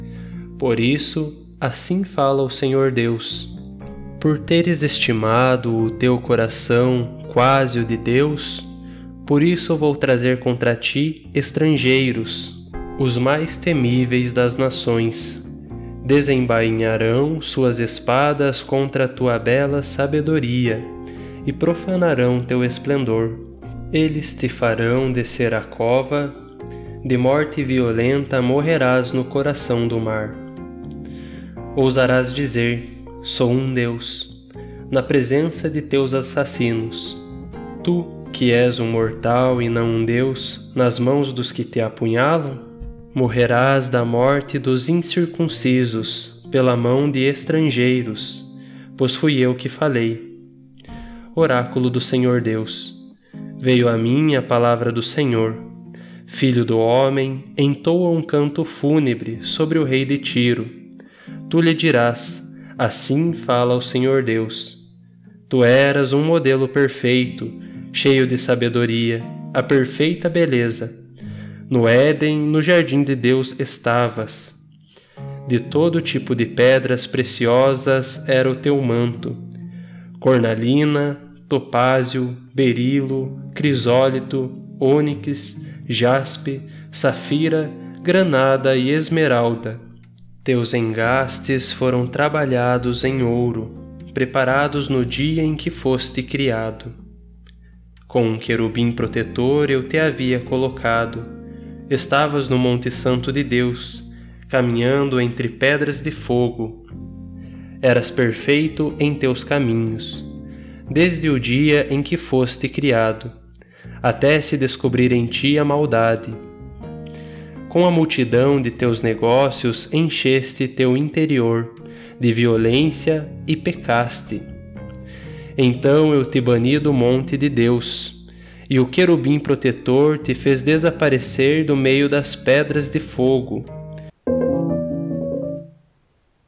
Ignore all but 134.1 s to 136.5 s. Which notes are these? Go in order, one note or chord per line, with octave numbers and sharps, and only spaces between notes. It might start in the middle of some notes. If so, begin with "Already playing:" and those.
E2 C5
C5
C#3 E3
E2 D5
C#3 E3
E2 C#5
C#5
C#3 E3 C5
D5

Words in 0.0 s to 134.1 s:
Por isso, assim fala o Senhor Deus: Por teres estimado o teu coração quase o de Deus, por isso vou trazer contra ti estrangeiros, os mais temíveis das nações. Desembainharão suas espadas contra a tua bela sabedoria e profanarão teu esplendor eles te farão descer a cova, de morte violenta morrerás no coração do mar. Ousarás dizer: Sou um Deus, na presença de teus assassinos. Tu, que és um mortal e não um Deus, nas mãos dos que te apunhalam, morrerás da morte dos incircuncisos, pela mão de estrangeiros, pois fui eu que falei. Oráculo do Senhor Deus. Veio a mim a palavra do Senhor. Filho do homem, entoa um canto fúnebre sobre o rei de Tiro. Tu lhe dirás: Assim fala o Senhor Deus. Tu eras um modelo perfeito, cheio de sabedoria, a perfeita beleza. No Éden, no jardim de Deus estavas. De todo tipo de pedras preciosas era o teu manto: cornalina, topázio, berilo, crisólito, ônix, jaspe, safira, granada e esmeralda. Teus engastes foram trabalhados em ouro, preparados no dia em que foste criado. Com um querubim protetor eu te havia colocado. Estavas no Monte Santo de Deus, caminhando entre pedras de fogo. Eras perfeito em teus caminhos, desde o dia em que foste criado, até se descobrir em ti a maldade. Com a multidão de teus negócios encheste teu interior de violência e pecaste. Então eu te bani do monte de Deus, e o querubim protetor te fez desaparecer do meio das pedras de fogo